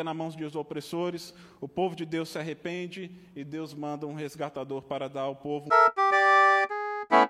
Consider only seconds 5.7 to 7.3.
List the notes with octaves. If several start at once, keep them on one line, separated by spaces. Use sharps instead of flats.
A4 A#4 E5 E6
G4
G4 D5 D6
G#4
A3 B3 C#4 E4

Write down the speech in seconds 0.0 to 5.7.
na mãos dos opressores, o povo de Deus se arrepende e Deus manda um resgatador para dar ao povo